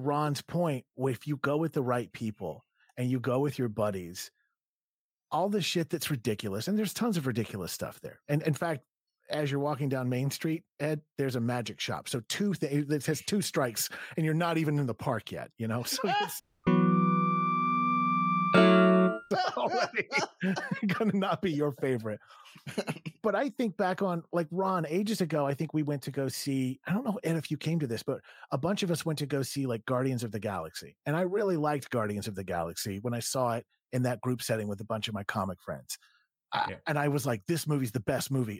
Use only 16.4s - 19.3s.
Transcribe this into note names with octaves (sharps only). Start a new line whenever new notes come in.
E3 F#3 B3 D6
F#3 A3 E4 F6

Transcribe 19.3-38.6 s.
already gonna not be your favorite. But I think back on like Ron, ages ago, I think we went to go see, I don't know, Ed, if you came to this, but a bunch of us went to go see like Guardians of the Galaxy. And I really liked Guardians of the Galaxy when I saw it in that group setting with a bunch of my comic friends. I, and I was like, this movie's the best movie